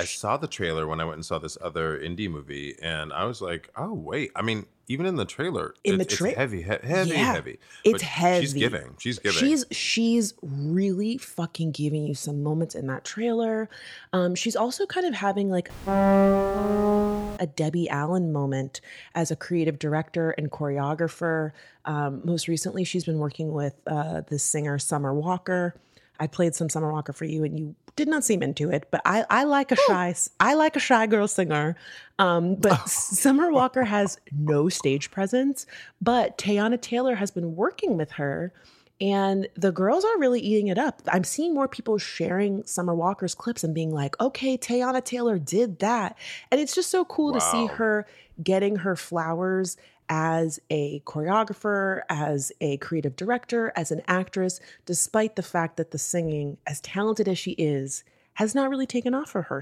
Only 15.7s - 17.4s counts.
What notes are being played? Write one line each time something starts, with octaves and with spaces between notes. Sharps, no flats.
G3
G#3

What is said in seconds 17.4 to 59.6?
a Debbie Allen moment as a creative director and choreographer. Um, most recently, she's been working with uh, the singer Summer Walker. I played some Summer Walker for you, and you did not seem into it. But I, I like a shy, I like a shy girl singer. Um, but Summer Walker has no stage presence. But Teyana Taylor has been working with her, and the girls are really eating it up. I'm seeing more people sharing Summer Walker's clips and being like, "Okay, Teyana Taylor did that," and it's just so cool to see her getting her flowers as a choreographer, as a creative director, as an actress, despite the fact that the singing, as talented as she is, has not really taken off for her.